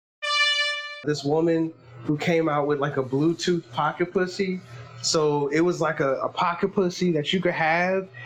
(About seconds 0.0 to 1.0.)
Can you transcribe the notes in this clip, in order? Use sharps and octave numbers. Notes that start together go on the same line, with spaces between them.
D5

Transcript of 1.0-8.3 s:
this woman who came out with like a Bluetooth pocket pussy. So it was like a, a pocket pussy that you could have,